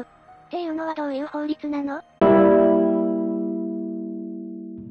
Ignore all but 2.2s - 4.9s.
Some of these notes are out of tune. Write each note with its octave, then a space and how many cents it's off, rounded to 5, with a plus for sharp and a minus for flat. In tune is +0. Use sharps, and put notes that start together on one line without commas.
G3 +0 A#3 +15 E4 +0